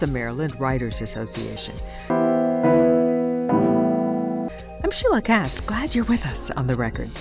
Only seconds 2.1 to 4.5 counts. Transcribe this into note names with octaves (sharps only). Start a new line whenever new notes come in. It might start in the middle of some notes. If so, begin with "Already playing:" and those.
Already playing: E3 B3 E4 G4 C5
E3 B3 E4 B4
A2 E3 G3 B3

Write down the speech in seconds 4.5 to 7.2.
I'm Sheila Kast. Glad you're with us on the record.